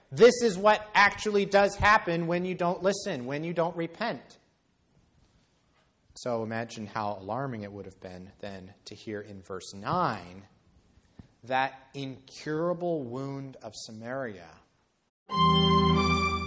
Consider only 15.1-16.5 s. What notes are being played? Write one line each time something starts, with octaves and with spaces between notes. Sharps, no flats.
E2 E3 G3 C6
D6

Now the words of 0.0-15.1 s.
This is what actually does happen when you don't listen, when you don't repent. So imagine how alarming it would have been then to hear in verse 9 that incurable wound of Samaria.